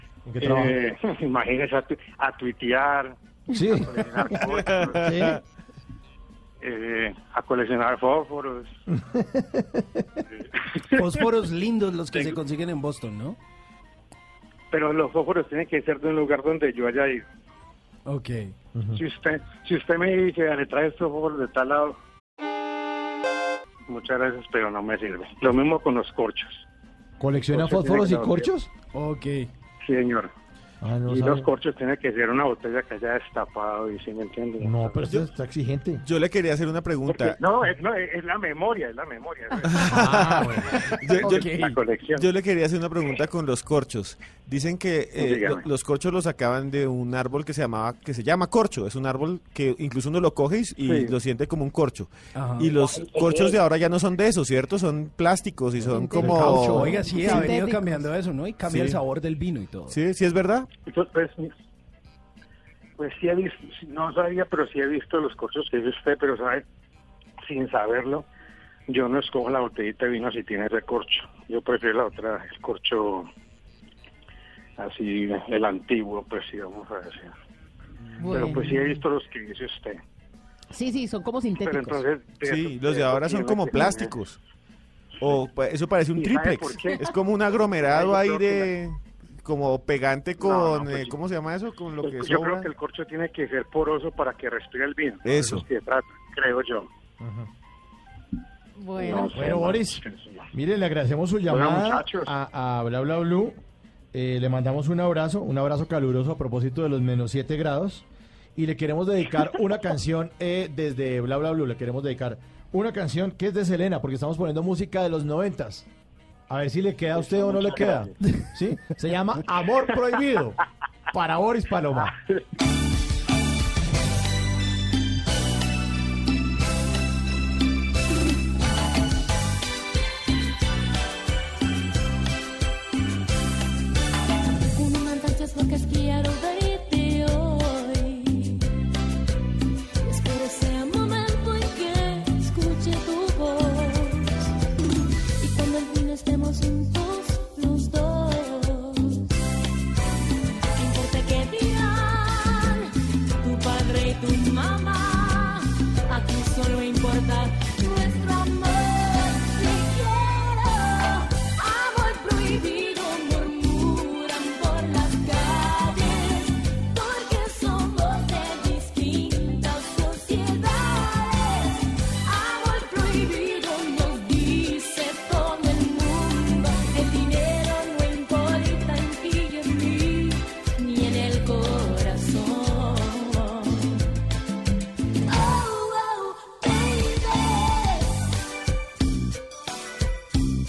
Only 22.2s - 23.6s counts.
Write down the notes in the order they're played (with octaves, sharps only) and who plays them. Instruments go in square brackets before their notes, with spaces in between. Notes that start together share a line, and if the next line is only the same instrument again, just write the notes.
[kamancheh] D4 G#4
[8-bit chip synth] C5 F5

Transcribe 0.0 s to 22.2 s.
¿En qué trabaja? Eh, imagínese a, tu- a tuitear, Sí. a coleccionar fósforos, Sí. eh, a coleccionar fósforos. Fósforos lindos los que se consiguen en Boston, ¿no? Pero los fósforos tienen que ser de un lugar donde yo haya ido. Ok. Si usted si usted me dice, le trae estos fósforos de tal lado,